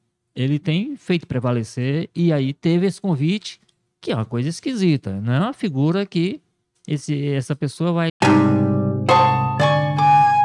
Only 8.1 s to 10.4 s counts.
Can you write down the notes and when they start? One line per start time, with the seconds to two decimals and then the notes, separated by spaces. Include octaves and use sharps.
8.22 C#2 G#2 C3 G3 A5
9.09 C2 C5 F#5 A5 C6 C#6 D#6
9.60 D3 D5 G#5 C#6
9.98 G#5 D6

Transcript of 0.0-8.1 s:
ele tem feito prevalecer, e aí teve esse convite, que é uma coisa esquisita. Não é uma figura que esse, essa pessoa vai.